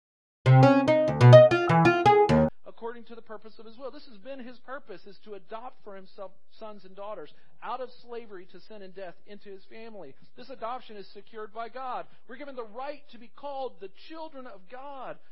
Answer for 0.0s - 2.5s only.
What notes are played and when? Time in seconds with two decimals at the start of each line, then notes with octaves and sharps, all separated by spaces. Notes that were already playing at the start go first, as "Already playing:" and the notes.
0.46 C3
0.63 C#4
0.88 D#4
1.08 D2
1.21 B2
1.33 D#5
1.51 F4
1.69 E3
1.85 F4
2.06 G#4
2.29 D#2